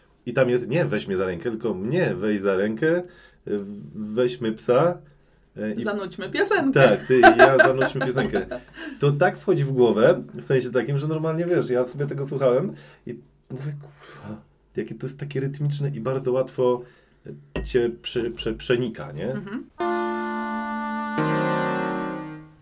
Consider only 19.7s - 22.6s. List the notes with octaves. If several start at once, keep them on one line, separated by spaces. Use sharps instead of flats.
A3 D4 F4
D#3 F#3 C4 C5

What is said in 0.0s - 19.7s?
i tam jest, nie weź mnie za rękę, tylko mnie weź za rękę, y, weźmy psa. Y, i- Zanudźmy piosenkę. tak, ty i ja zanudźmy piosenkę. To tak wchodzi w głowę, w sensie takim, że normalnie wiesz, ja sobie tego słuchałem i mówię, kurwa, jakie to jest takie rytmiczne i bardzo łatwo cię prze, prze, przenika, nie? Mhm.